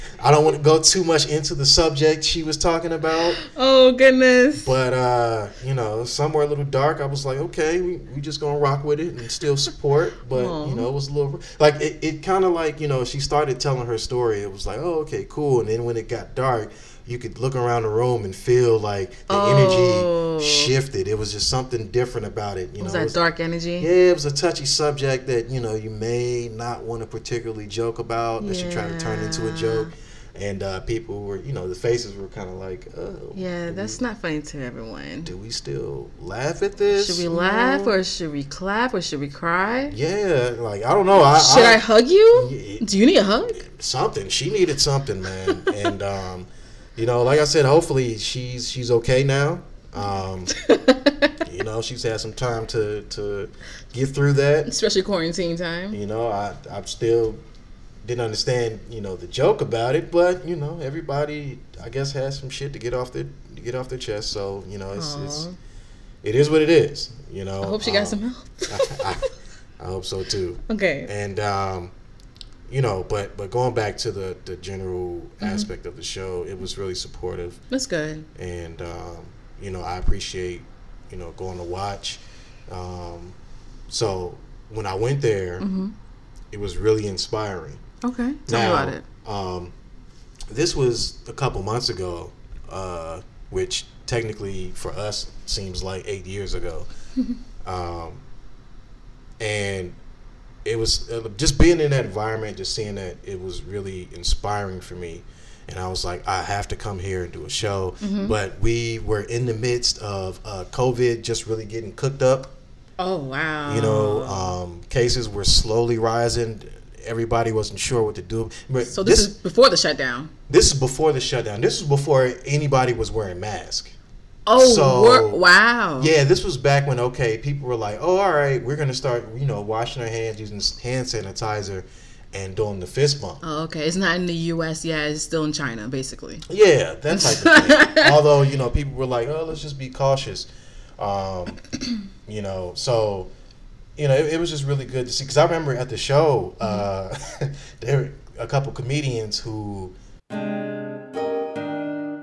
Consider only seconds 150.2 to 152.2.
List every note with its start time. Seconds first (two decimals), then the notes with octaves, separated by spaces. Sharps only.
150.30 C3 G#3 D4
151.13 C#4 G4 A#4 D#5
151.56 D#3 D4